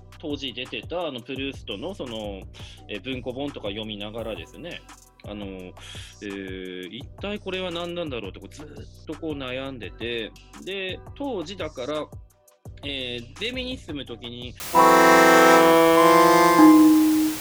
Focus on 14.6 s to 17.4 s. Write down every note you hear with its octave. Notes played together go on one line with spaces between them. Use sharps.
E3 F#3 C4 A4 B5 C#6
F3 C6
D#4